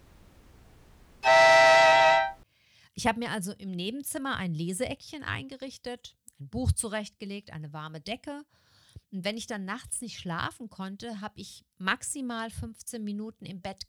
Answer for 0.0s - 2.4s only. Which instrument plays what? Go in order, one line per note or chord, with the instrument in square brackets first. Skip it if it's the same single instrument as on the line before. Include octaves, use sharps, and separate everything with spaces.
[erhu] E5 [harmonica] G5 A#5